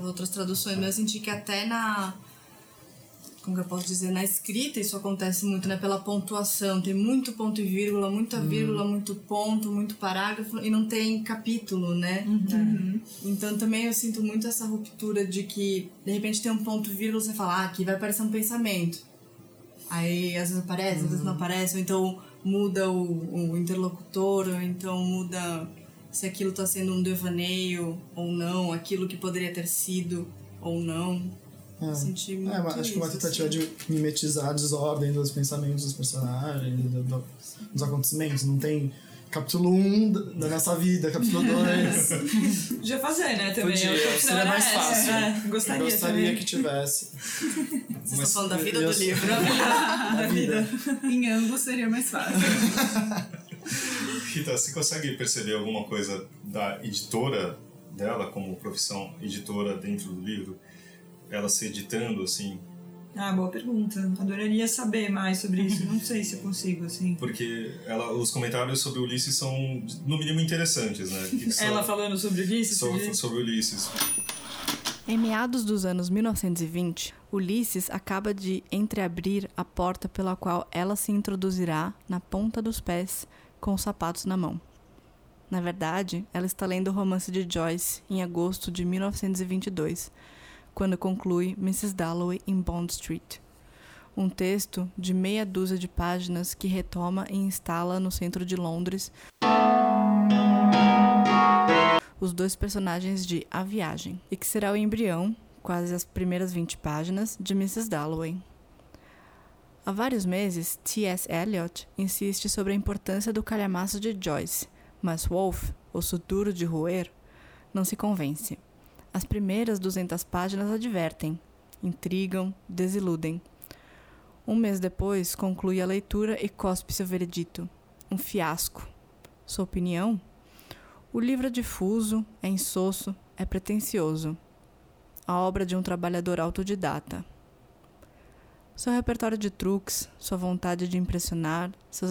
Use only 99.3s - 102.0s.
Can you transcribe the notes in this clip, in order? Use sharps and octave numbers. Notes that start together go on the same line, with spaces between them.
A3 B3 D4
G#3
B3
B3 A#4 G#5
F#4 G#4 A#4
E3 B4 C#5 E5 A#5 C6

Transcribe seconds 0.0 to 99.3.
outras traduções, mas eu senti que até na como que eu posso dizer, na escrita isso acontece muito, né? Pela pontuação. Tem muito ponto e vírgula, muita vírgula, muito ponto, muito parágrafo e não tem capítulo, né? Então também eu sinto muito essa ruptura de que de repente tem um ponto e vírgula você fala, ah, aqui vai aparecer um pensamento. Aí às vezes aparece, às vezes não aparece, ou então muda o, o interlocutor, ou então muda se aquilo está sendo um devaneio ou não, aquilo que poderia ter sido ou não. É. Senti muito É, mas acho que uma isso, tentativa assim. de mimetizar a desordem dos pensamentos dos personagens, do- do- dos acontecimentos. Não tem capítulo 1 um da nossa vida, capítulo 2. Podia fazer, né, também. Podia, A outra opção seria mais essa. fácil. É, gostaria, Gostaria também. que tivesse. Vocês estão falando da vida eu- ou do livro? Da vida. Em ambos seria mais fácil. Rita, você consegue perceber alguma coisa da editora dela, como profissão editora dentro do livro? Ela se editando, assim? Ah, boa pergunta. Adoraria saber mais sobre isso. Não sei se eu consigo, assim. Porque ela, os comentários sobre Ulisses são, no mínimo, interessantes, né? São- Ela falando sobre Ulisses? sobre, podia- sobre Ulisses. Em meados dos anos 1920, Ulisses acaba de entreabrir a porta pela qual ela se introduzirá na ponta dos pés com os sapatos na mão. Na verdade, ela está lendo o romance de Joyce em agosto de 1922, quando conclui Mrs. Dalloway em Bond Street. Um texto de meia dúzia de páginas que retoma e instala no centro de Londres